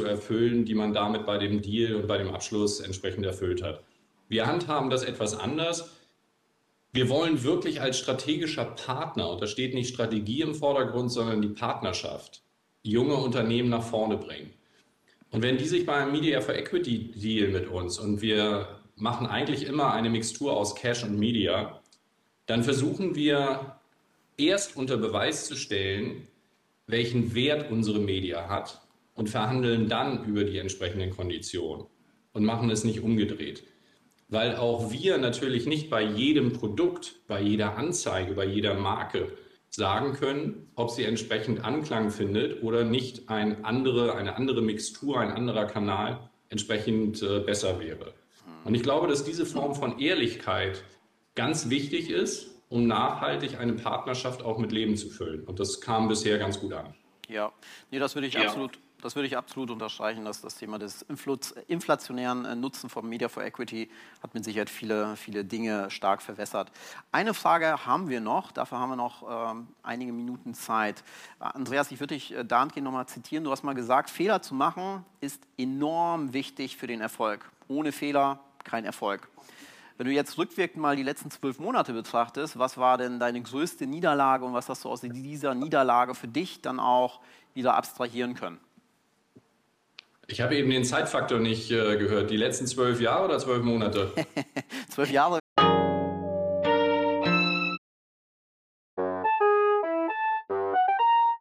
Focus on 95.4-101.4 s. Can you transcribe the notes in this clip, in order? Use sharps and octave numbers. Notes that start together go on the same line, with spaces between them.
F#2 C3 E3 F#4 G#4 D5
D5
D4 A#4
F3 E6
F#2
A5
G#4
E4
A5
G2
F#5
G5
A#5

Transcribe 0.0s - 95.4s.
erfüllen, die man damit bei dem Deal und bei dem Abschluss entsprechend erfüllt hat. Wir handhaben das etwas anders. Wir wollen wirklich als strategischer Partner, und da steht nicht Strategie im Vordergrund, sondern die Partnerschaft, junge Unternehmen nach vorne bringen. Und wenn die sich bei einem Media for Equity Deal mit uns und wir machen eigentlich immer eine Mixtur aus Cash und Media, dann versuchen wir erst unter Beweis zu stellen, welchen Wert unsere Media hat und verhandeln dann über die entsprechenden Konditionen und machen es nicht umgedreht weil auch wir natürlich nicht bei jedem Produkt, bei jeder Anzeige, bei jeder Marke sagen können, ob sie entsprechend Anklang findet oder nicht ein andere, eine andere Mixtur, ein anderer Kanal entsprechend äh, besser wäre. Und ich glaube, dass diese Form von Ehrlichkeit ganz wichtig ist, um nachhaltig eine Partnerschaft auch mit Leben zu füllen. Und das kam bisher ganz gut an. Ja, nee, das würde ich ja. absolut das würde ich absolut unterstreichen, dass das Thema des inflationären äh, Nutzen von Media for Equity hat mit Sicherheit viele, viele Dinge stark verwässert. Eine Frage haben wir noch, dafür haben wir noch ähm, einige Minuten Zeit. Andreas, ich würde dich äh, dahingehend nochmal zitieren. Du hast mal gesagt, Fehler zu machen ist enorm wichtig für den Erfolg. Ohne Fehler kein Erfolg. Wenn du jetzt rückwirkend mal die letzten zwölf Monate betrachtest, was war denn deine größte Niederlage und was hast du aus dieser Niederlage für dich dann auch wieder abstrahieren können? Ich habe eben den Zeitfaktor nicht äh, gehört. Die letzten zwölf Jahre oder zwölf Monate? zwölf Jahre